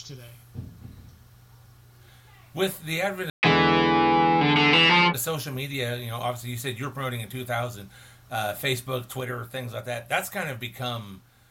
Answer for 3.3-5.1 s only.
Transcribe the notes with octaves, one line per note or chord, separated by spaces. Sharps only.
E2 D3 E3 G#3
D3
D3
E3
F3